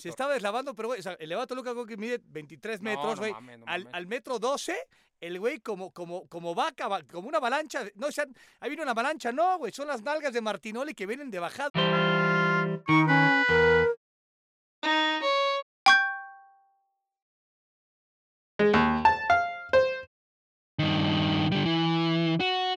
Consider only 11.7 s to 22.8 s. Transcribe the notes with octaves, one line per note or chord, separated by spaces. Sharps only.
E3 G3 C5
F4
D#3 D#4 C#6
C#4 B4
E2 A#4
D#4
C#5
G5 C#6 G6
G#3
D#2
A5
F5
C5
G2 D#3
D3 G3
E3
F#4